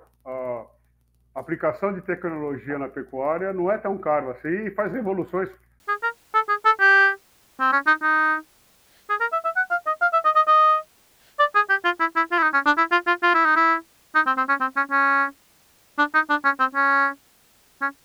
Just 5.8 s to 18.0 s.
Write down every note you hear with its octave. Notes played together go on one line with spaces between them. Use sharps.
G#4
A#4
A4
G#4
A4
G4
C4
C#4
D#4
D#4
G#4
A#4
E5
E5
F#5
F5
D#5
F5
E5
D#5
D#5
D#5
D5
G#4
G4
F4
E4
E4
F4
E4
D#4
C#4
D4
E4
F4
F4
F4
E4
D#4
E4
D#4
C4
C4
C#4
C4
C#4
C#4
D4
D#4
D4
C#4
C4
C#4
C#4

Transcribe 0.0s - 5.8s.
Uh aplicação de tecnologia na pecuária não é tão caro assim e faz evoluções